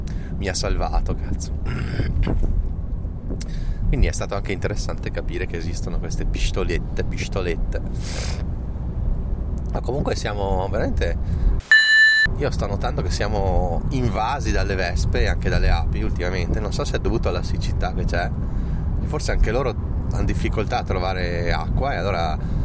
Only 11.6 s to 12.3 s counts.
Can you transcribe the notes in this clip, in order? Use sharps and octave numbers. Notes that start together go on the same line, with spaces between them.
A6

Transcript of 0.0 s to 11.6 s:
mi ha salvato, cazzo. Quindi è stato anche interessante capire che esistono queste pistolette, pistolette. Ma comunque siamo veramente.